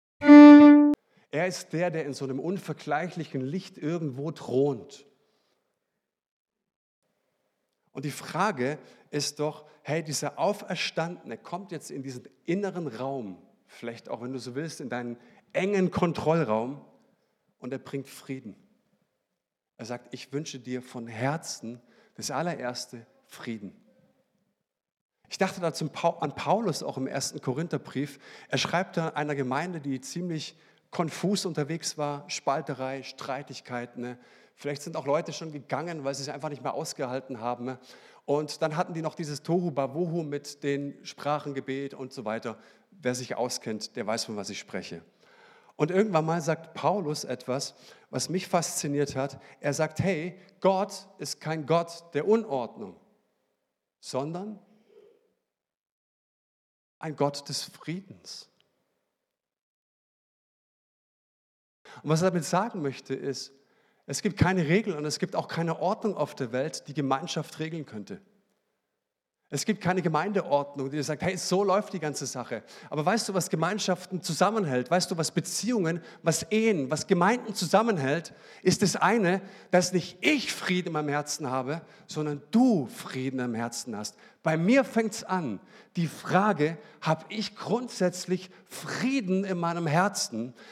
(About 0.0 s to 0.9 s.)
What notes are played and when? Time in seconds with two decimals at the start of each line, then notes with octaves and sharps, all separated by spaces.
0.24 D4